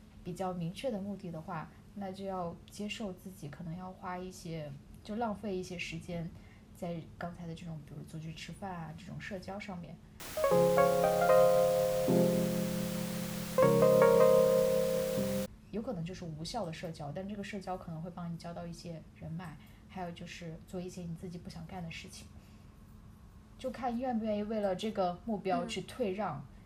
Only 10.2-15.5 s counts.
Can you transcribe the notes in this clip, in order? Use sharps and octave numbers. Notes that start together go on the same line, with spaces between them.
D#5
C#5
C#2 C#3 F3 G#4 C5
C#5 F5
D#5 G5
F5
C5 D#5
C2 C3 F3 G#3
C5
C#2 C#3 F3 G#3 A#4 C#5
C5 D#5
A#4 C#5
C5 D#5
F2 C3 G3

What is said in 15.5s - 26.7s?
有可能就是无效的社交，但这个社交可能会帮你交到一些人脉，还有就是做一些你自己不想干的事情，就看愿不愿意为了这个目标去退让